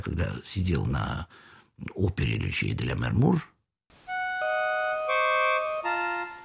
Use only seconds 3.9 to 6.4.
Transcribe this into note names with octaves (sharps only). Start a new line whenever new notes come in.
F#5
D#5
C5 C#6 D6
F4 A5 A#5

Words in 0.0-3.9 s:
когда сидел на опере Лючии де ля Мермур,